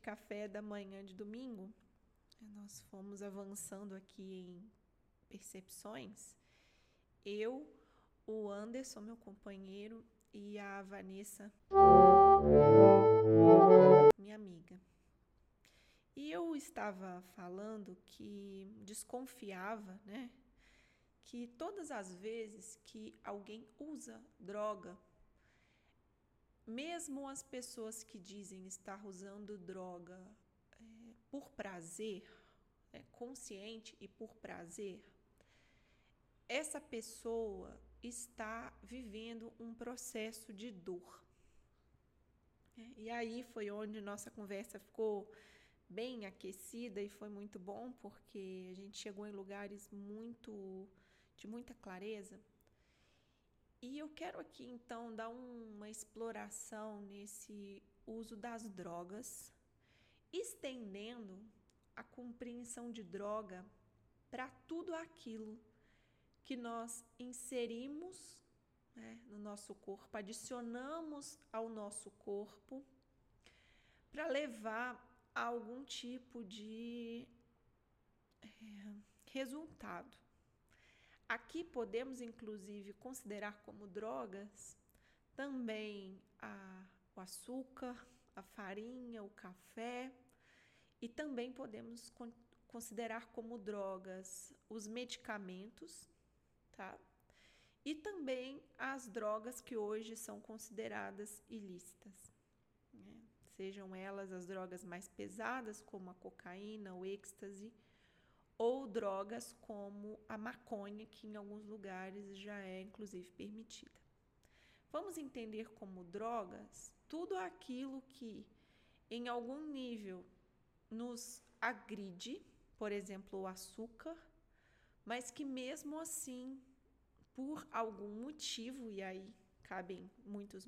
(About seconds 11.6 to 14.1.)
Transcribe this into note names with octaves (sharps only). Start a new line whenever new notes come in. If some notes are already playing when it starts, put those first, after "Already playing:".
D2 G4
F#3
D2
D2
D2
D3
A2 A4
G3
A2
A2
A2
E3
F#3 A4
G4
F#3
A4
D3 B4
D3 A4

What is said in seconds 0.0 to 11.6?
café da manhã de domingo, nós fomos avançando aqui em percepções. Eu, o Anderson, meu companheiro, e a Vanessa,